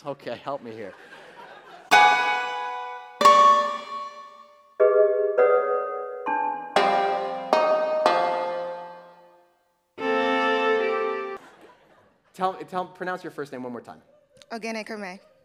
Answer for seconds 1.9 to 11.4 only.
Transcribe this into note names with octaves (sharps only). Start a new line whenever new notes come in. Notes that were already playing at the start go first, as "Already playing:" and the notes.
B4 F#5 G#5 D6
D5 C#6
G4 G#4 B4 D#5
A#4 B4 C#5 D5 F#5 D#6
D4 A5 C6
F3 G3 C4
D#4
F3
A#3 C4 A4
G4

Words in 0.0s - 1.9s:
Okay, help me here.